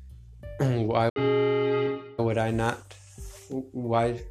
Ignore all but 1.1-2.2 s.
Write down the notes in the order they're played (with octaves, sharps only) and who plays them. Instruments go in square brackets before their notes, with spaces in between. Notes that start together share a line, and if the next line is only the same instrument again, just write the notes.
[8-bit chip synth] B2 C#4 G#4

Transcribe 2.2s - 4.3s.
would I not? Why